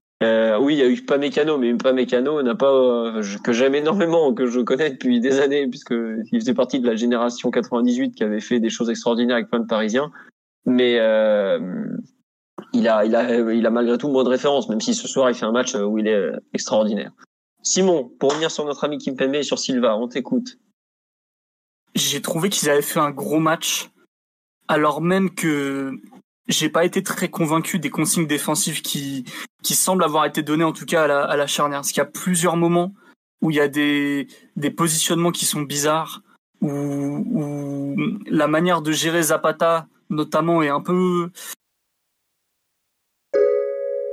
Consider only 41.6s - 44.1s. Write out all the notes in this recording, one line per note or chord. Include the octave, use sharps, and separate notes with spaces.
G#4 B4 C#5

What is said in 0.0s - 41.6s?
Euh, oui, il y a eu pas mécano, mais pas mécano n'a pas euh, que j'aime énormément, que je connais depuis des années, puisque il faisait partie de la génération 98 qui avait fait des choses extraordinaires avec plein de Parisiens. Mais euh, il a, il a, il a malgré tout moins de références, même si ce soir il fait un match où il est extraordinaire. Simon, pour revenir sur notre ami Kim Pembe et sur Silva, on t'écoute. J'ai trouvé qu'ils avaient fait un gros match, alors même que j'ai pas été très convaincu des consignes défensives qui qui semblent avoir été données en tout cas à la, à la charnière. Parce qu'il y a plusieurs moments où il y a des des positionnements qui sont bizarres, où, où la manière de gérer Zapata notamment est un peu